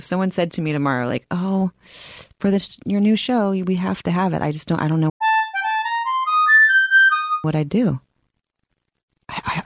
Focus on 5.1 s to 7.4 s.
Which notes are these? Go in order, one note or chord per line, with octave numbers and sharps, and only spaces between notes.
A5
G5
A5
A#5
C6
D#6
A6
G6
G6
D#6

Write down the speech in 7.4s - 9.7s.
what I'd do. I,